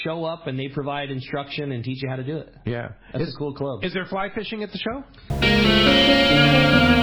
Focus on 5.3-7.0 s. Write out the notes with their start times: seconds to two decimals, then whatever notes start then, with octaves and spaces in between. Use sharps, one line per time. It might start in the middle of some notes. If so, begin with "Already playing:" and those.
Already playing: C#2
5.42 G#3 A#3
5.64 F3 A3
5.86 A#3 C#4
6.07 C#4
6.30 D3
6.52 C4
6.73 E2